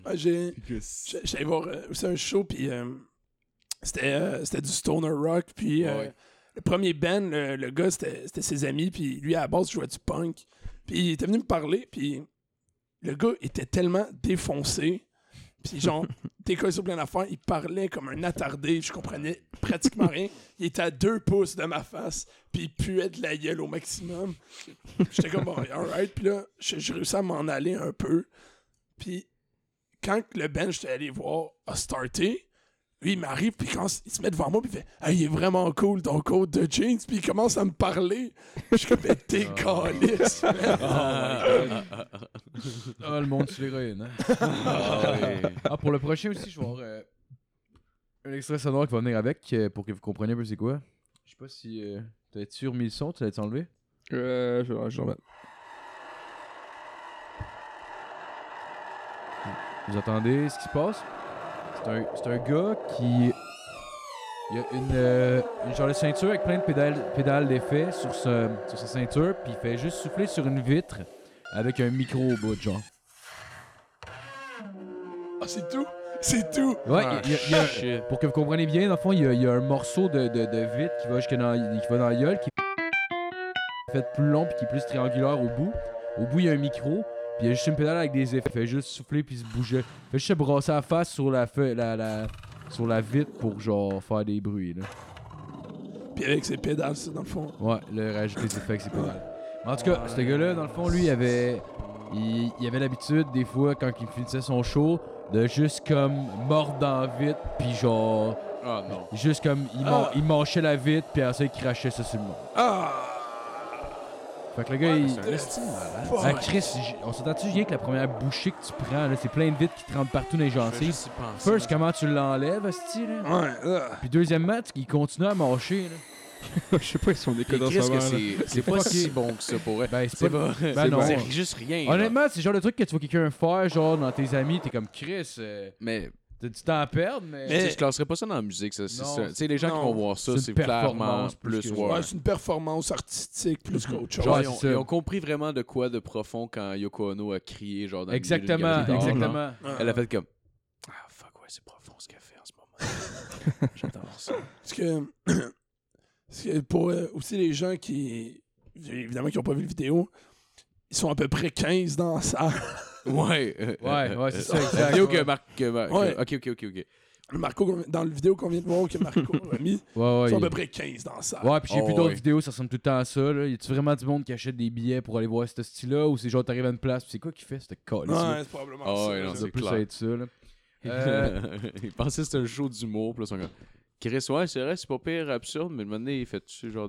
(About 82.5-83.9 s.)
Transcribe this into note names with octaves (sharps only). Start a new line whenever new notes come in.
G4
E4
G5
F4
F#4
F#5
B5